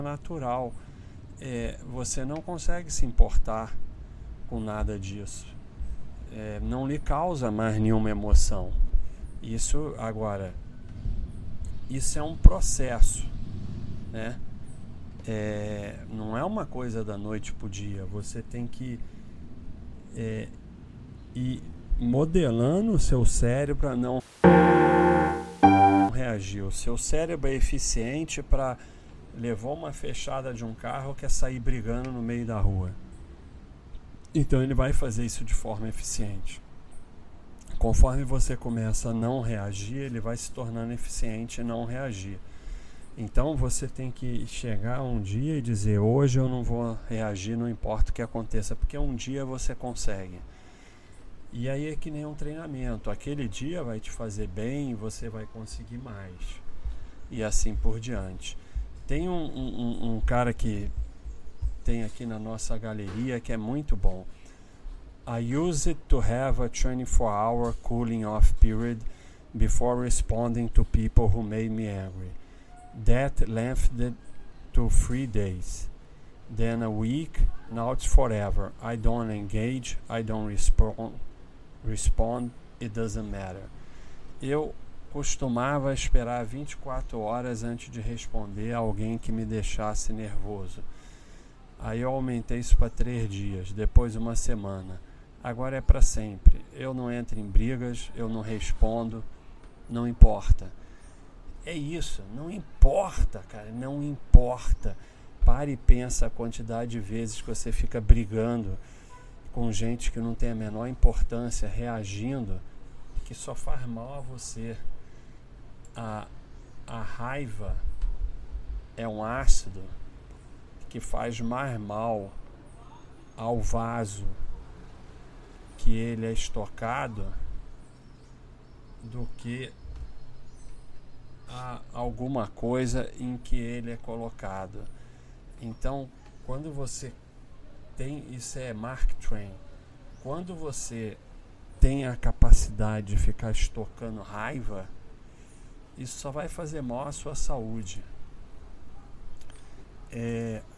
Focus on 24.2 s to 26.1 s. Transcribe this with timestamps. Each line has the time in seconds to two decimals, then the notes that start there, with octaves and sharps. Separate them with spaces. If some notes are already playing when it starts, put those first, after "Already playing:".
24.44 D#2 F3
25.63 G2 G5